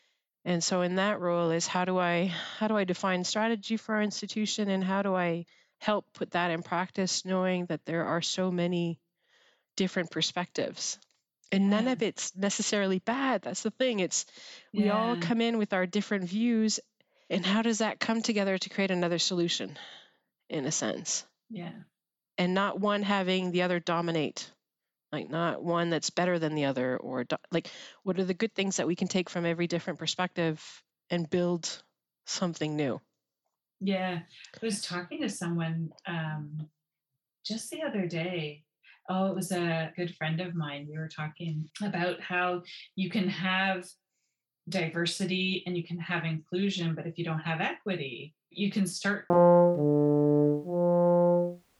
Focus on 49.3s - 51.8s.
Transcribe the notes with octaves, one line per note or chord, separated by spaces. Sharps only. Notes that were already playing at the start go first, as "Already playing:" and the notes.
Already playing: F3
D3
F3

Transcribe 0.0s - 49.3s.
And so in that role is how do i how do i define strategy for our institution and how do i help put that in practice knowing that there are so many different perspectives and none of it's necessarily bad that's the thing it's we yeah. all come in with our different views and how does that come together to create another solution in a sense? Yeah. And not one having the other dominate like not one that's better than the other or do, like what are the good things that we can take from every different perspective and build something new? Yeah i was talking to someone um, just the other day oh, it was a good friend of mine. We were talking about how you can have diversity and you can have inclusion, but if you don't have equity, you can start